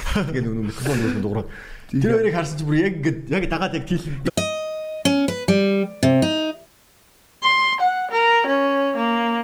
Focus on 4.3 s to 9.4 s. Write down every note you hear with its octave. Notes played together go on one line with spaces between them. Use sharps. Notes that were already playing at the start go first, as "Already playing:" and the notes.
D#5
C#4
B4
G3
C3
D#4
C6
F#5
A#4
C#4
A#3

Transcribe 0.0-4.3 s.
Тэгээд нөгөө микрофон нөгөө дуурай. Тэр хоёрыг харсан чи бүр яг ингээд яг дагаад яг тийл